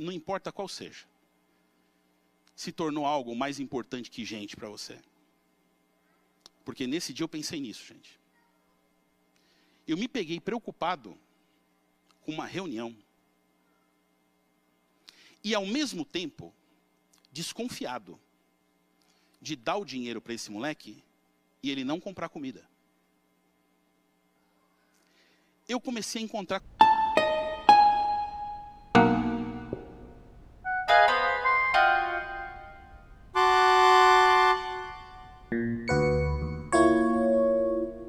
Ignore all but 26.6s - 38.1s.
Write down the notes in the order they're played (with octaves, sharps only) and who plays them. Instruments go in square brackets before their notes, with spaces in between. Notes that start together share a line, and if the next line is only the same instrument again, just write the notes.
[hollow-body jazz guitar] A5
D#5
G#5
[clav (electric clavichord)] B1 A#3 F#5
[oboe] F#5
[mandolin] G#4 B4 F5 [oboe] D#5
[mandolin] B3 B5 [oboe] C5
[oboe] C6
[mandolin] F4 F#4 D#5 [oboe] G5
[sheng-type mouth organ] F#4 A5 C6 D6 F#6
[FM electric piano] A#2
D2 F#4 B4 C#7
D#2
A#3 E4 F4 C#5